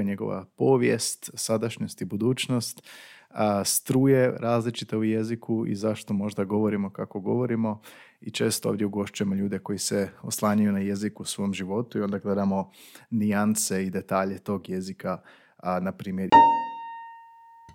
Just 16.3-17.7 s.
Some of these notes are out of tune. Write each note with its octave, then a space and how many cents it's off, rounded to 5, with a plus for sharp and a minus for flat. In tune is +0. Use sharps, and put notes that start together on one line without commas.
A#5 -25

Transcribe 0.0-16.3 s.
je njegova povijest, sadašnjost i budućnost, a, struje različite u jeziku i zašto možda govorimo kako govorimo i često ovdje ugošćujemo ljude koji se oslanjaju na jezik u svom životu i onda gledamo nijance i detalje tog jezika, a, na primjer